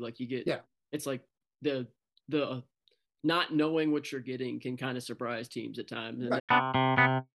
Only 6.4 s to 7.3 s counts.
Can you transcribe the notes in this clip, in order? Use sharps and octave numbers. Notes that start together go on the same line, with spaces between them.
C3 B3 D4
C3
C3 B3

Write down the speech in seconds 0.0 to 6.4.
Like you get, yeah, it's like the the not knowing what you're getting can kind of surprise teams at times, and right.